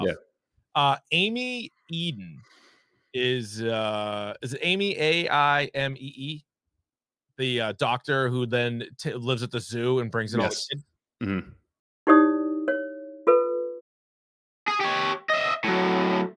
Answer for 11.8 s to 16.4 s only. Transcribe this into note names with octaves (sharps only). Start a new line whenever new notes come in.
D#4 E4 G4 C#5 D5 D#6
C#5
F4 A4 B4
G#4
G4 C#5
D#5 E5
A2 F#3